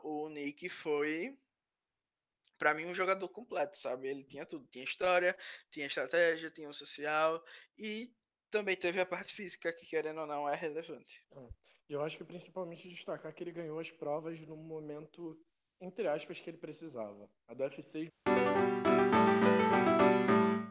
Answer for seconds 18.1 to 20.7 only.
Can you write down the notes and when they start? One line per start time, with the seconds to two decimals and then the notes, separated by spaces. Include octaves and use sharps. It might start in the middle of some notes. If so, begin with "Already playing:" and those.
18.26 B2 G3 D4
18.37 B3
18.46 D4
18.55 B2 G3 G4
18.85 B2 G3 E4
18.98 G4
19.13 A2 G3 A4
19.27 G4
19.41 A2 G3 B4
19.59 A4
19.71 B2 G3 G4
19.86 E4
19.99 B2 G3 D4
20.28 A2 G3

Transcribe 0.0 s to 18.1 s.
o Nick foi, para mim, um jogador completo, sabe? Ele tinha tudo: tinha história, tinha estratégia, tinha o social e também teve a parte física, que querendo ou não é relevante. Eu acho que principalmente destacar que ele ganhou as provas no momento, entre aspas, que ele precisava. A do F6